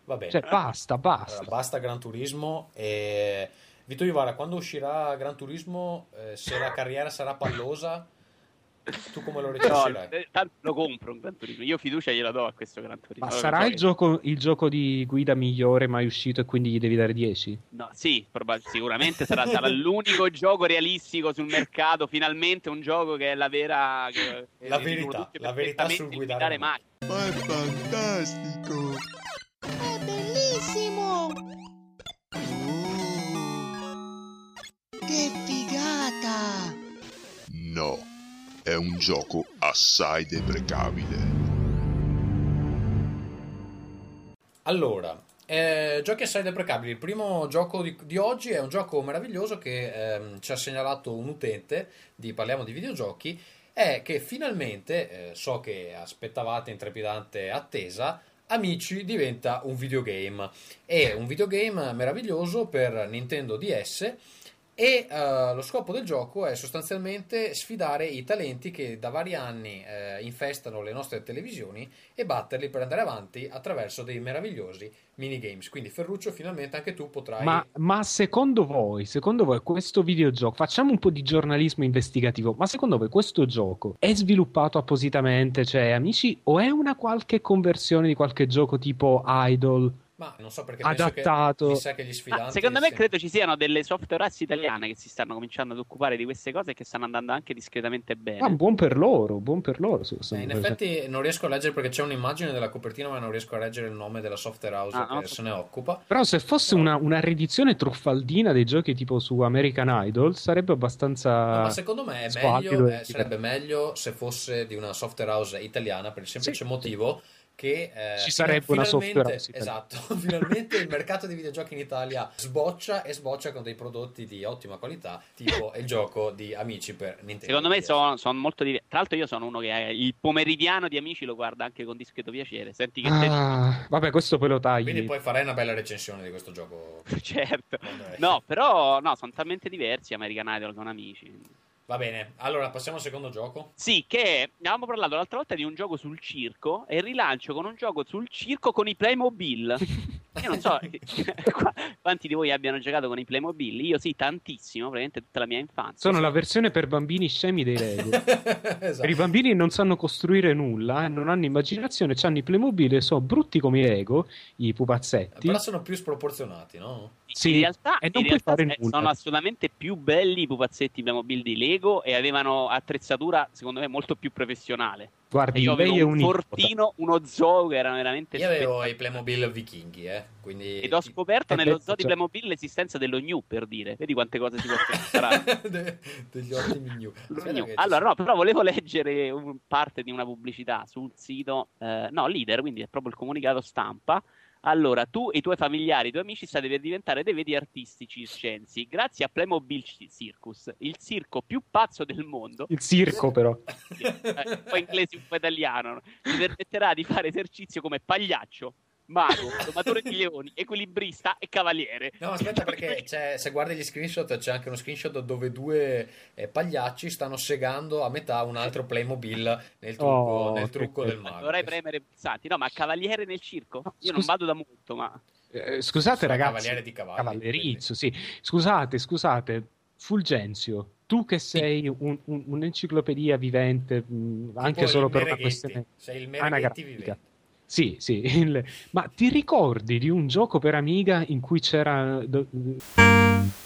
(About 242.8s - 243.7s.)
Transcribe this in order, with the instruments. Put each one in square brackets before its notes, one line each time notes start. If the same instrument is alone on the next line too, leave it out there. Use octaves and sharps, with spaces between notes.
[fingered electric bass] G2 [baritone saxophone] A#3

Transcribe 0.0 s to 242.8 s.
Va bene. Cioè, basta, basta. Allora, basta Gran Turismo e Vito Ivara, quando uscirà Gran Turismo, eh, se la carriera sarà pallosa, tu come lo No, recensirei? eh, tanto lo compro un Gran Turismo. Io fiducia gliela do a questo Gran Turismo. Ma Allora, sarà il gioco, il gioco di guida migliore mai uscito e quindi gli devi dare 10? No, sì, proba- sicuramente sarà, sarà l'unico gioco realistico sul mercato. Finalmente un gioco che è la vera. che- La verità, la verità sul guidare una macchine. Ma è fantastico! Bellissimo! Oh, Che figata! no, è un gioco assai deprecabile. Allora, eh, giochi assai deprecabili. Il primo gioco di, di oggi è un gioco meraviglioso che ehm, ci ha segnalato un utente di Parliamo di videogiochi. È che finalmente, eh, so che aspettavate in trepidante attesa, Amici diventa un videogame. È un videogame meraviglioso per Nintendo DS. E eh, lo scopo del gioco è sostanzialmente sfidare i talenti che da vari anni eh, infestano le nostre televisioni e batterli per andare avanti attraverso dei meravigliosi minigames. Quindi Ferruccio, finalmente anche tu potrai... Ma, ma secondo voi, secondo voi questo videogioco, facciamo un po' di giornalismo investigativo, ma secondo voi questo gioco è sviluppato appositamente, cioè amici, o è una qualche conversione di qualche gioco tipo Idol? Ma non so perché Adattato. penso che, mi sa che gli sfidanti... Ah, secondo me sì. credo ci siano delle software house italiane che si stanno cominciando ad occupare di queste cose e che stanno andando anche discretamente bene. Ah, buon per loro, buon per loro. Eh, in effetti non riesco a leggere perché c'è un'immagine della copertina ma non riesco a leggere il nome della software house Ah, che no. se ne occupa. Però se fosse una, una riedizione truffaldina dei giochi tipo su American Idol sarebbe abbastanza... No, ma secondo me meglio, eh, sarebbe meglio se fosse di una software house italiana per il semplice motivo che eh, Ci sarebbe una finalmente- software esatto finalmente il mercato dei videogiochi in Italia sboccia e sboccia con dei prodotti di ottima qualità tipo il gioco di Amici per Nintendo Secondo me sono, sono molto diversi. Tra l'altro, io sono uno che il pomeridiano di amici lo guarda anche con discreto piacere. Senti che Ah, vabbè, questo poi lo tagli. quindi poi farai una bella recensione di questo gioco certo. No, però no, sono talmente diversi American Idol con amici. Va bene allora passiamo al secondo gioco Sì, che avevamo parlato l'altra volta di un gioco sul circo e il rilancio con un gioco sul circo con i Playmobil. Io non so qua- quanti di voi abbiano giocato con i Playmobil. Io sì, tantissimo, praticamente tutta la mia infanzia. Sono la versione per bambini scemi dei Lego. Per esatto. i bambini non sanno costruire nulla, eh, non hanno immaginazione, hanno i Playmobil e sono brutti come i Lego, i pupazzetti. però sono più sproporzionati no? Sì, in realtà, e non in realtà fare nulla. sono assolutamente più belli i pupazzetti Playmobil di Lego e avevano attrezzatura, secondo me, molto più professionale. Guardi, E io avevo un un fortino, uno zoo che erano veramente io avevo i Playmobil vichinghi eh, quindi Ed ho scoperto nello zoo di cioè- Playmobil l'esistenza dello New, per dire. Vedi quante cose si possono imparare. De- degli ottimi new. New. Allora, no, però volevo leggere un- parte di una pubblicità sul sito, eh, no, leader, quindi è proprio il comunicato stampa. Allora, tu e i tuoi familiari, i tuoi amici state per diventare dei veri artisti circensi. Grazie a Playmobil Circus, il circo più pazzo del mondo, Il circo, però. eh, un po' inglese, un po' italiano, ti permetterà di fare esercizio come pagliaccio, mago, domatore di leoni, equilibrista e cavaliere. No, aspetta, perché c'è- se guardi gli screenshot c'è anche uno screenshot dove due eh, pagliacci stanno segando a metà un altro Playmobil nel trucco, Oh, nel trucco del mago. Dovrei premere pulsanti. No, ma cavaliere nel circo? Io non vado da molto, ma. Eh, scusate, Sono ragazzi. cavaliere di cavalli, Cavallerizzo, sì. Scusate, scusate. Fulgenzio, tu che sei un- un- un'enciclopedia vivente, mh, anche solo per una questione Sei il anagrafica. vivente. Sì, sì. il- ma ti ricordi di un gioco per Amiga in cui c'era do-